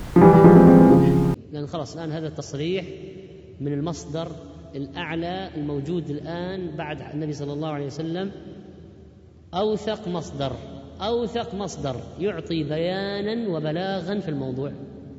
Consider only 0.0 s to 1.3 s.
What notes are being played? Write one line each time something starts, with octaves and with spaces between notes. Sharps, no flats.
F3
E3 G3
E3 G3
F3 G#3
G#3 C4
G#3 C4
E3
C#3 F3